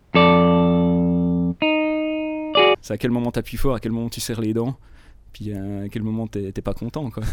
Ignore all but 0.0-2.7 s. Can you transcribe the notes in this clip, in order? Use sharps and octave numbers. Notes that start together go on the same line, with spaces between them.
F2 A4 D5
D#4
F#4 G#4 D5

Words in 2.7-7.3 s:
C'est à quel moment t'appuies fort, à quel moment tu serres les dents, puis à quel moment t'es pas content, quoi.